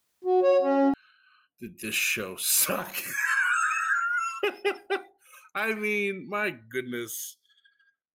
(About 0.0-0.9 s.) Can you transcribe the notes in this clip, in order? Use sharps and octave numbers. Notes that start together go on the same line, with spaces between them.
F#4
C#5
C#4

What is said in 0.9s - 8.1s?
did this show suck? I mean, my goodness